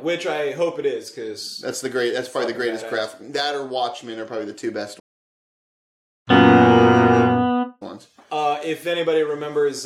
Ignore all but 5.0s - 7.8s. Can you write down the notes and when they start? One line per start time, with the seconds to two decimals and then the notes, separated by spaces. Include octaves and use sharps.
6.30 F#2 A#2 B3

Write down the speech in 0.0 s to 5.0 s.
which I hope it is because That's the great. That's probably the greatest craft. That or Watchmen are probably the two best